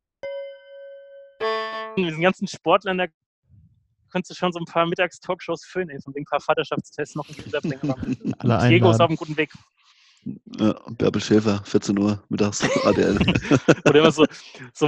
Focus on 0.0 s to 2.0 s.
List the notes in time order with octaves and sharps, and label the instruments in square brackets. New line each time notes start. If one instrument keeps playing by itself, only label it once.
[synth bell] C#5
[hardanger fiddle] A3 [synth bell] A4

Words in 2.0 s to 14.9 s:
in diesen ganzen Sportlern, da könntest du schon so ein paar Mittagstalkshows füllen, ey, von ein paar Vaterschaftstests noch. Alle Diego ist auf einem guten Weg. ja. Bärbel Schäfer, 14 Uhr mittags, ADL. Oder immer so, so